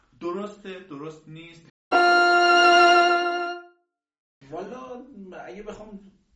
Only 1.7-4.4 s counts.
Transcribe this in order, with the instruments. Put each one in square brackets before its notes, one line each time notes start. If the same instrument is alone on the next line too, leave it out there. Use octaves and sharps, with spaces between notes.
[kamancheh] F4 F6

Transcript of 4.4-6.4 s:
والا اگه بخوام